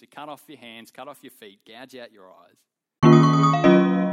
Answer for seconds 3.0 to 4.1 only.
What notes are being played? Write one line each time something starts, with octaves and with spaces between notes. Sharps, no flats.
D#3 A#3 C#4 F4 C#6
D#6
C#6
D#6
D#6
F5
F#3 C#4 F4 D#5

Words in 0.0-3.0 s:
To cut off your hands, cut off your feet, gouge out your eyes?